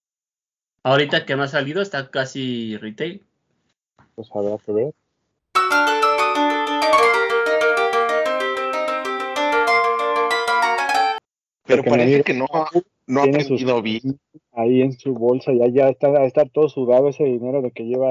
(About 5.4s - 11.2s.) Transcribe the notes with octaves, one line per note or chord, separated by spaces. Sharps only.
F#4 E6
D4 F6
A4 F#6
D4 E6
F#4 D#6
D4
A4
D4
D#4 D6
C#6
A#3 C6
G4 A#5
A#3
D#4
A#3
G4
A#3
D#4
C4
G4
C4
D#4
C4
G4
C4
D4
A#3
F4 C6
A#3
D4
A#3
F4 B5
A#3 B5
F#4 A#5
C#4 G#5
G#5
A4 G5